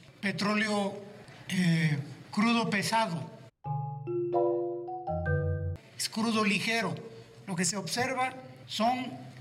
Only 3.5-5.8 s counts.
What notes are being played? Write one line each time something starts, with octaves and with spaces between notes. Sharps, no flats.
B2 D3 G#5
F4
F4 B4 D5 F5 G5 B5
F#5
F2 E3 D#5 G5
F#2 D3 B4 G6